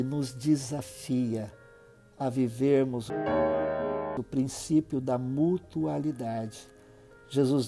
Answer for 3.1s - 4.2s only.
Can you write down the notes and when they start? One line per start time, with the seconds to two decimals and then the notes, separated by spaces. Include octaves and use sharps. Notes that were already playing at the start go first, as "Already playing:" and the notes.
Already playing: D#3 G#3 D#4 E5
3.26 D#2 C#5
3.52 D#4
3.79 G#3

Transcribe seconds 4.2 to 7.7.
o princípio da mutualidade. Jesus